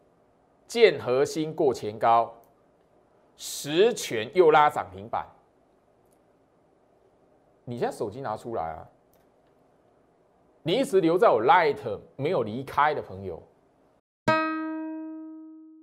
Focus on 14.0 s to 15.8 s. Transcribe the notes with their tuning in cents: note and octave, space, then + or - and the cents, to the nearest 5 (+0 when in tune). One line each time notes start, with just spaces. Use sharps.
D#4 +30